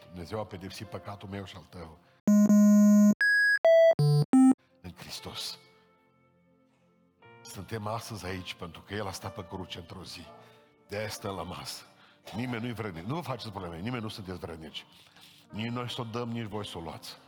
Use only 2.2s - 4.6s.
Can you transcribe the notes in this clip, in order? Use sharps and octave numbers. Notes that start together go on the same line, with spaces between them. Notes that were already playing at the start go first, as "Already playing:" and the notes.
G#3
G#3
G#6
E5
D3
C4